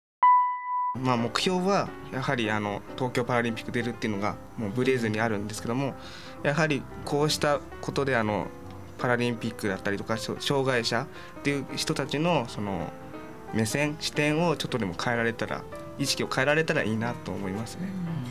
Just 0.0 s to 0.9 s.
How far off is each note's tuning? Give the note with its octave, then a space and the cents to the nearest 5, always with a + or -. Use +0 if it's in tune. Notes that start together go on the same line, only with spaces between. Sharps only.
B5 +10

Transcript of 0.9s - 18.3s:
まあ目標はやはりあの東京パラリンピック出るっていうのがもうブレずにあるんですけども、やはりこうしたことであのパラリンピックだったりとか障害者っていう人たちのその目線視点をちょっとでも変えられたら意識を変えられたらいいなと思いますね。